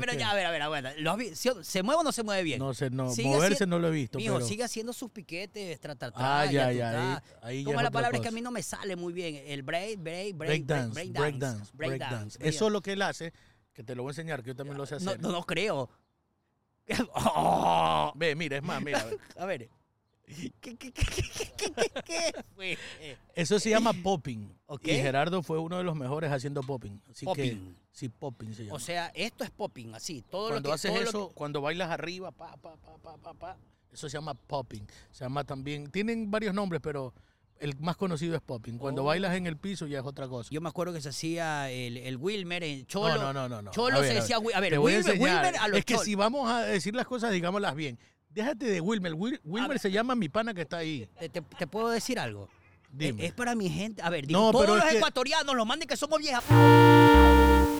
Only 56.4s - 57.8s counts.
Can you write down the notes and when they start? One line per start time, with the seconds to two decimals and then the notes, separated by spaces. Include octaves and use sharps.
56.51 A#2 D4 A#4
57.14 C2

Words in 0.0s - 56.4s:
Pero es que ya, a ver, a ver, aguanta. ¿Lo has vi- ¿Se mueve o no se mueve bien? no sé, no, Sigue moverse no lo he visto, Mijo, pero sigue haciendo sus piquetes, tra, tra, Ah, ya, ahí- ahí Como la palabra es que a mí no me sale muy bien. El break, break, break, breakdance, break, break breakdance. break Eso es lo que él hace, que te lo voy a enseñar, que yo también lo sé hacer. no, no creo. Oh, Ve, mira, es más, mira. a ver. ¿Qué, qué, qué, qué, qué, qué, qué fue? Eso se llama popping. Ok. Y Gerardo fue uno de los mejores haciendo popping. Así Popping. que sí, popping se llama. O sea, esto es popping, así. Todo cuando lo que, haces todo lo eso, que- cuando bailas arriba, pa, pa, pa, pa, pa, pa, eso se llama popping. Se llama también, tienen varios nombres, pero el más conocido es popping. Cuando Oh. bailas en el piso ya es otra cosa. Yo me acuerdo que se hacía el, el Wilmer en Cholo. no, no, no, no, no. Cholo A ver, se a decía, ver, Wi- a ver, a Wilmer, enseñar. Wilmer a los Es que Cholo. si vamos a decir las cosas, digámoslas bien. Déjate de Wilmer. Wil- Wilmer se llama mi pana que está ahí. ¿Te, te- te puedo decir algo? Dime. Es, es para mi gente. A ver, digo, No, todos pero los es que- ecuatorianos, los manden que somos vieja